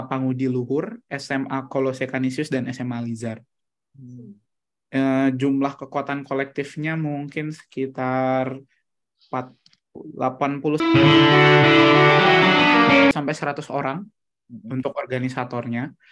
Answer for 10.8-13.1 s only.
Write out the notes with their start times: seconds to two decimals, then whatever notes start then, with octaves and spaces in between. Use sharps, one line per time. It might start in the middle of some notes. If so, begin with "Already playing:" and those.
Already playing: E4
10.95 C#3
11.00 D3
11.31 F#4
11.64 D3 E4
11.79 E4
11.94 F#4
12.10 G4
12.19 F#3
12.26 E3 F#4
12.42 F#3 D4
12.58 B3
12.73 A#3
12.89 A#3 C#4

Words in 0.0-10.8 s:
Pangudi Luhur, SMA Kolose Kanisius dan SMA Lizar. Hmm. E, jumlah kekuatan kolektifnya mungkin sekitar 4, 80